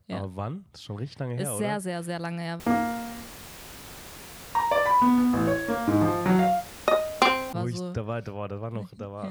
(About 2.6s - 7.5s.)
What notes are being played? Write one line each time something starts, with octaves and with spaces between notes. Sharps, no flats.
A#3
A#5
D5
B5
B3
B3
A1
C#5
A#3
G#2
F3
F#3
F5
D#5
C4